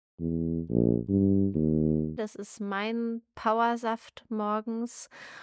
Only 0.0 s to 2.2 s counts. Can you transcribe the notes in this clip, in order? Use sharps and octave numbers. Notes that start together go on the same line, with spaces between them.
E2
A#1
G2
D#2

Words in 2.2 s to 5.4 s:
Das ist mein Powersaft morgens.